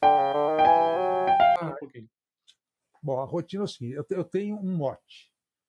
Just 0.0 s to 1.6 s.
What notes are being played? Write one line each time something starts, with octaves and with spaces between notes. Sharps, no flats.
D3 G5
C#3
D3
D#3
G5
E3 G#5
F#3
G5
F5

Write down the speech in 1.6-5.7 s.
fala um pouquinho. Bom, a rotina é o seguinte, eu tenho um mote,